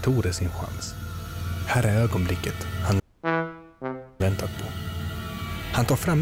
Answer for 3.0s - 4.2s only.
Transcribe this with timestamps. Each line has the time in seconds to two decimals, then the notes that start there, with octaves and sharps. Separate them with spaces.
3.24 E3
3.82 C3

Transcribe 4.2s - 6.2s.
väntat på. Han tar fram